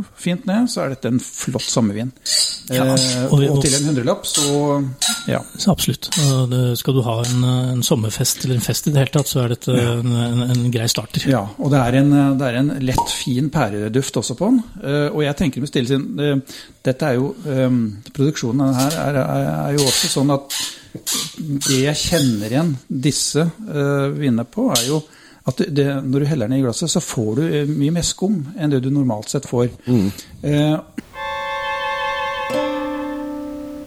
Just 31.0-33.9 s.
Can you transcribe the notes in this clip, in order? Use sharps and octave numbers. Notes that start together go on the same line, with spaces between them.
C5 C#5 A5
C4 D4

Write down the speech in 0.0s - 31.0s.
fint ned, så er dette en flott sommervin. Ja, eh, og, og, til en hundrelapp, så ja. Så absolutt. skal du ha en, en, sommerfest eller en fest i det hele tatt, så er dette ja. en, en, grei starter. Ja, og det er, det er, en, lett, fin pæreduft også på den. Eh, og jeg tenker med stille sinn Dette er jo Produksjonen av her er, er, er, jo også sånn at det jeg kjenner igjen disse vinene på, er jo at det, når du heller ned i glasset, så får du eh, mye mer skum enn det du normalt sett får. Mm. Eh,